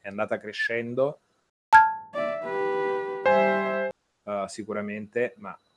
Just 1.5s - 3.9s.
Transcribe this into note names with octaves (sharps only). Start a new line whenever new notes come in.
A5 F6 G#6
D5 E5
G4 B4
G3 C5 E5 G#5